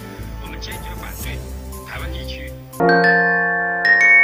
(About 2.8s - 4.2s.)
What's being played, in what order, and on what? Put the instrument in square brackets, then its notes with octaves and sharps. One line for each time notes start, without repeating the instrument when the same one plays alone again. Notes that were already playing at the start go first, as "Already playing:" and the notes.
Already playing: [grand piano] F3 C#4 F4 A#4
[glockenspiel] G6
A6
A#6
C#7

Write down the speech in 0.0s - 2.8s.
：“我们坚决反对台湾地区